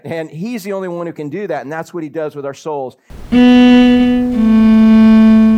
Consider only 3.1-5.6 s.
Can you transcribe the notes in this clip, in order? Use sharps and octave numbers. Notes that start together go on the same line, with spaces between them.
B3
A3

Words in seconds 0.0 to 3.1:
And he's the only one who can do that. And that's what he does with our souls.